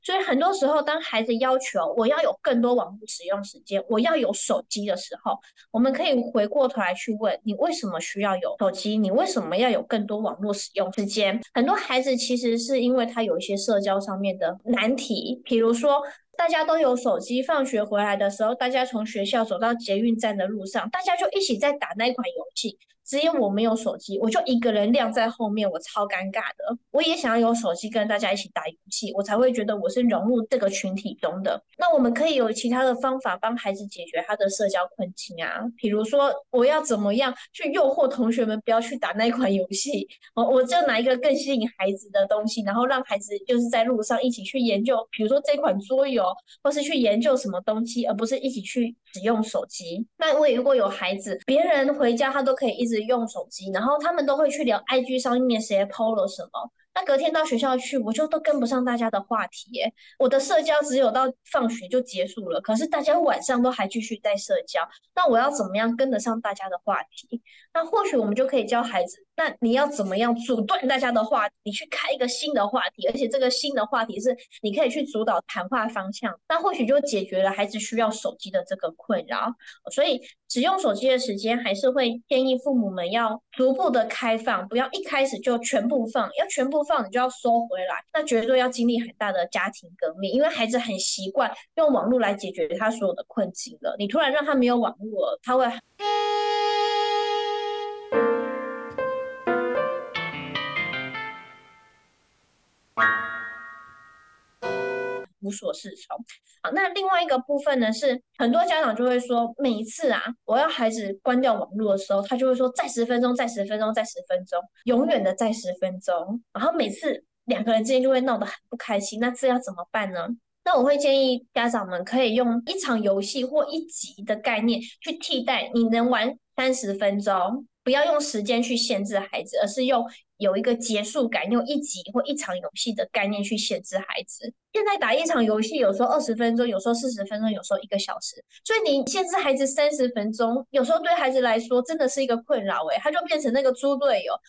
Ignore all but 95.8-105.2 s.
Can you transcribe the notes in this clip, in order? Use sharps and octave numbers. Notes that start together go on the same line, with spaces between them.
G#4 A#4
A#3 C4 D4 A#4 C5
C5
B3 F4
C5 D5
E3 F#3 A4
F2 D3
C5 D5 D#5 B5
G#2 D#3 F3 F4 D#5 C6
C3 F5 G5
A4
C#6 D#6 F6 G6 G#6 A#6
C3 F#3 A#3 B4